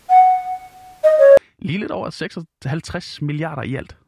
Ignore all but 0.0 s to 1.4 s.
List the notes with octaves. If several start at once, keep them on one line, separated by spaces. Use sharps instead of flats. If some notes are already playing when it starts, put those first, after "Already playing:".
F#5
D#5
C#5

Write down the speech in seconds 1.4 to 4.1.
lige lidt over 56 milliarder i alt.